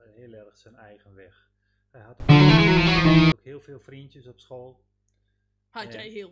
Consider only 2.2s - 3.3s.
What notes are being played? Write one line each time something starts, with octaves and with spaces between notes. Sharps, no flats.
D3 F3
F#3
E3 A3
G#3
F#3
F3
F#3
F3
D#3 E3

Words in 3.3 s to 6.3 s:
ook heel veel vriendjes op school. Had jij heel